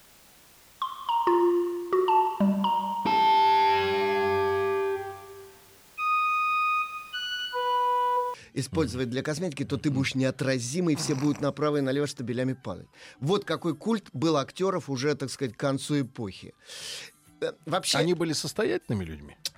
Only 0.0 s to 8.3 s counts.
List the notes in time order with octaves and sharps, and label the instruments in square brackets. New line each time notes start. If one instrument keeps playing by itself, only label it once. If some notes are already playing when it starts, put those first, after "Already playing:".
[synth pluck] C6
A#5
F4
F#4
A5
G3
A#5
[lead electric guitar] G4 A5
[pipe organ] D#6
F#6
B4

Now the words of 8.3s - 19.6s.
использовать для косметики, то ты будешь неотразимый, все будут направо и налево штабелями падать. Вот какой культ был актеров уже, так сказать, к концу эпохи. Э, Вообще, Они были состоятельными людьми?